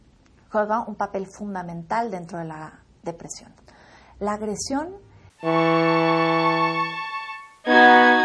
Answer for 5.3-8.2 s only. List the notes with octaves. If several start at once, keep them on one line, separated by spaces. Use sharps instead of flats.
E3 A5 C#6
B3 D#4 F#4 G#6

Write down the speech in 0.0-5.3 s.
juega un papel fundamental dentro de la depresión. La agresión